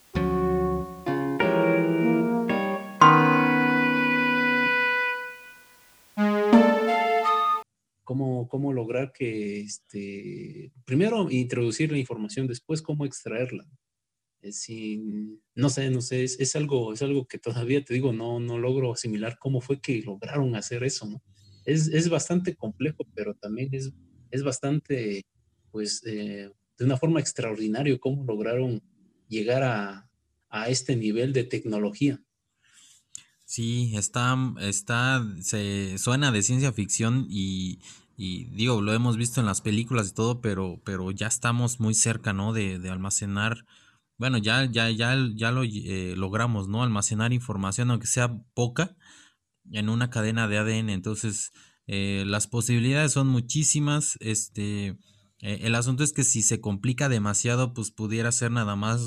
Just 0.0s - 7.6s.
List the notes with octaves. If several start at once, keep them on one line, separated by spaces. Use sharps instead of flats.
D2 F3 F#3 C#4 F#4
C#3 F4
E3 F3 G#3 G4 A#4 C#5
A#3
G3 D#4 C#5
D#3 B3 C#4 B4 C6
G#3
A#3 A4 A#4 D5
F5
D#6